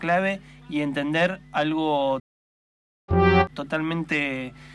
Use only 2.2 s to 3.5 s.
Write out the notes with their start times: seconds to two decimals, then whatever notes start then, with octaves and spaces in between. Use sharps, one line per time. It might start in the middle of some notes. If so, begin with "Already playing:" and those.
3.11 F2 F3 F#3 G4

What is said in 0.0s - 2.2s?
clave y entender algo